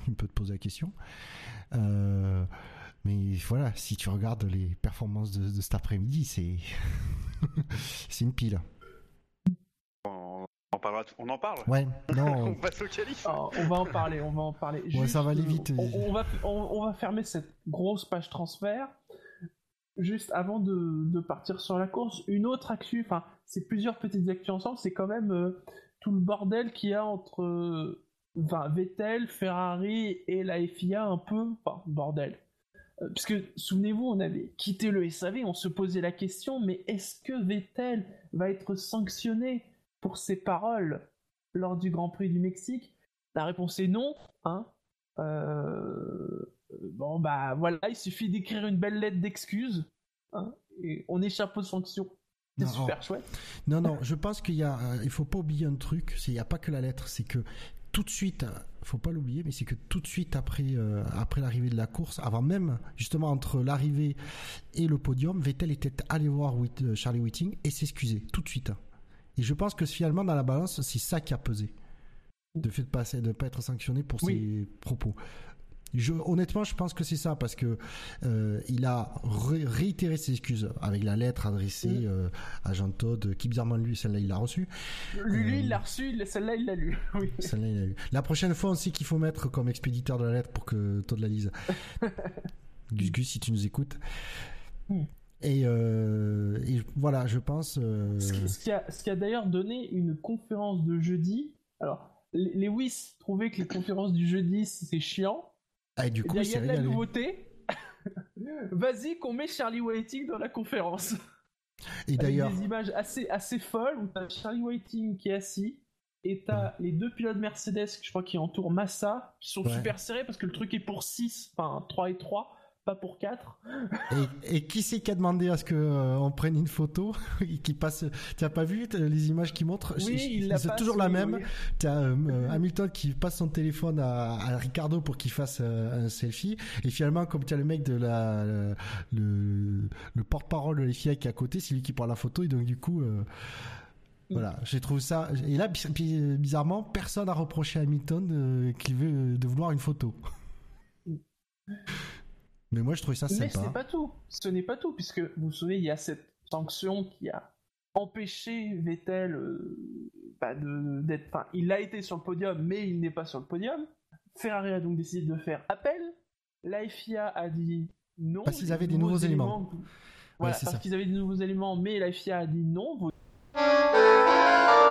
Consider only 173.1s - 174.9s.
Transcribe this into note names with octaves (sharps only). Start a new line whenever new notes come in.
C#4 D4
A3 C#4 A4 B4 G5
C#4 E4 F4
F5 F#6
A#4 D5 A5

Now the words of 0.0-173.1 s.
Tu peux te poser la question. Euh, mais voilà, si tu regardes les performances de, de cet après-midi, c'est c'est une pile. On en parlera, on en parle? Ouais, On non, passe au qualif. Alors, on va en parler, on va en parler. Juste, ça va aller vite. On, on va, on, on va fermer cette grosse page transfert. Juste avant de, partir sur la course, une autre actu, enfin, c'est plusieurs petites actus ensemble, c'est quand même euh, tout le bordel qu'il y a entre euh, Vettel, Ferrari et la FIA un peu, enfin, bordel. Euh, Puisque, souvenez-vous, on avait quitté le SAV, on se posait la question, mais est-ce que Vettel va être sanctionné pour ses paroles lors du Grand Prix du Mexique? La réponse est non. Hein Euh, Bon, bah voilà, il suffit d'écrire une belle lettre d'excuse. Hein et on échappe aux sanctions. C'est super chouette. non, non. Je pense qu'il y a, euh, il faut pas oublier un truc. C'est il y a pas que la lettre, c'est que tout de suite, euh, faut pas l'oublier, mais c'est que tout de suite après, euh, après l'arrivée de la course, avant même justement entre l'arrivée et le podium, Vettel était allé voir Whit- euh, Charlie Whiting et s'excuser tout de suite. Et je pense que finalement dans la balance, c'est ça qui a pesé, de fait de passer, de pas être sanctionné pour Oui. ses propos. Je, honnêtement, je pense que c'est ça parce que euh, il a ré- réitéré ses excuses avec la lettre adressée Mm. euh, à Jean Todt, qui bizarrement lui, celle-là, il l'a reçue. Lui, lui, Euh, il l'a reçu, il- celle-là, il l'a lu. Oui. Celle-là, il a eu. La prochaine fois, on sait qu'il faut mettre comme expéditeur de la lettre pour que Todd la lise. Gus Gus, si tu nous écoutes. Mm. Et, euh, et voilà, je pense. euh, Ce, qui, ce qui a, d'ailleurs donné une conférence de jeudi. Alors, les Lewis trouvaient que les conférences du jeudi, c'est chiant. Ah, et du Eh coup, il y c'est a de la nouveauté. Vas-y, qu'on met Charlie Whiting dans la conférence. Et d'ailleurs, des images assez, assez folles où t'as Charlie Whiting qui est assis et t'as les deux pilotes Mercedes, je crois, qui entourent Massa, qui sont Ouais. super serrés parce que le truc est pour 6, enfin 3 et 3, pas pour 4. et, et qui c'est qui a demandé à ce que euh, on prenne une photo qui passe Tu as pas vu les images qui montrent? Oui, C'est- toujours la même. oui. T'as euh, euh, Hamilton qui passe son téléphone à, à Ricardo pour qu'il fasse euh, un selfie et finalement comme tu as le mec de la le, le, le porte-parole de l'FIA qui est à côté c'est lui qui prend la photo et donc du coup euh, voilà j'ai trouvé ça et là bi- bi- bizarrement personne a reproché à Hamilton qu'il veut de vouloir une photo mais moi je trouvais ça Mais ce n'est pas tout. Ce n'est pas tout, puisque vous vous souvenez, il y a cette sanction qui a empêché Vettel euh, bah, d'être. Enfin, il a été sur le podium, mais il n'est pas sur le podium. Ferrari a donc décidé de faire appel. La FIA a dit non. Parce qu'ils avaient des nouveaux éléments. Voilà, c'est parce qu'ils avaient des nouveaux éléments, mais la FIA a dit non, vos